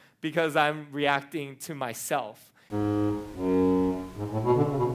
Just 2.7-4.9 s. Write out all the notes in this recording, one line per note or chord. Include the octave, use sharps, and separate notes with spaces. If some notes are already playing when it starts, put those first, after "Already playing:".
Already playing: G#2
F#2
G#2
A2
B2
D3
C#3
B2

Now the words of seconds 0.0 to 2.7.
because I'm reacting to myself,